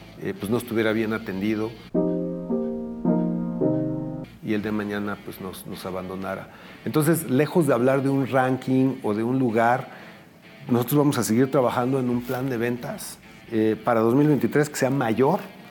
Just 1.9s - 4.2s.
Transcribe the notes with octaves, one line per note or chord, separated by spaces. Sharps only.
F3 C4 D#4 G4 C5
A#3 G4 C5
F3 A#3 D#4 A#4
C3 D#3 C4 D#4